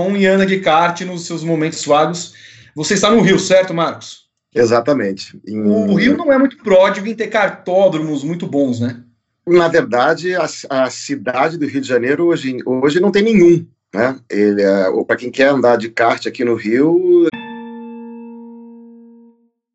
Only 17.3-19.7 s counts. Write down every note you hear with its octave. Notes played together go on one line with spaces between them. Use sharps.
A#3 A5